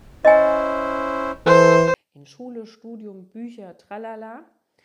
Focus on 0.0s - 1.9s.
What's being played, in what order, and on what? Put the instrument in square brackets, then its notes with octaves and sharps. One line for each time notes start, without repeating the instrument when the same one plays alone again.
[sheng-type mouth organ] C#4 E4 C5 [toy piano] D#5 G#5
[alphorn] E3 [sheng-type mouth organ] A4 [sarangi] C5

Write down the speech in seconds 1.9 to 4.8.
in Schule, Studium, Bücher, tralala,